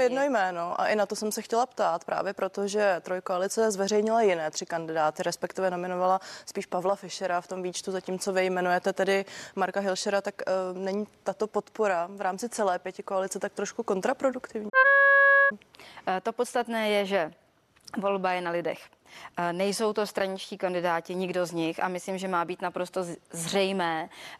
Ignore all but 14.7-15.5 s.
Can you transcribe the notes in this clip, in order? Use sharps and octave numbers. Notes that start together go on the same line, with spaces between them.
C5
C#5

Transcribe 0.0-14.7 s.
jedno jméno a i na to jsem se chtěla ptát, právě protože Trojkoalice zveřejnila jiné tři kandidáty, respektive nominovala spíš Pavla Fischera v tom výčtu, zatímco vy jmenujete tedy Marka Hilšera, tak uh, není tato podpora v rámci celé pěti koalice tak trošku kontraproduktivní?